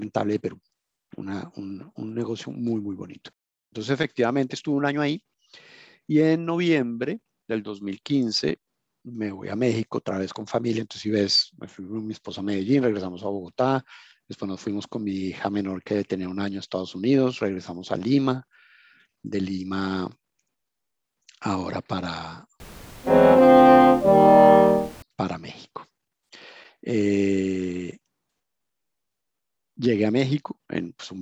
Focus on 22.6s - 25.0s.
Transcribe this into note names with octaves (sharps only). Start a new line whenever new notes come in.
E2 E3 F#3 G#3 C4
D2 F3 C4
D#2 D#3 G3 D5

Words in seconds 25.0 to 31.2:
para México. Eh, llegué a México en pues, un